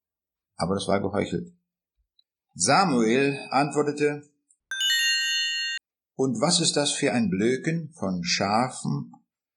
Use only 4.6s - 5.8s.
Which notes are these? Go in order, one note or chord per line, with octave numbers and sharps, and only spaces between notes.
G6
F#7
A#6
F7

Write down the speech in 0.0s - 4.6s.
Aber das war geheuchelt. Samuel antwortete,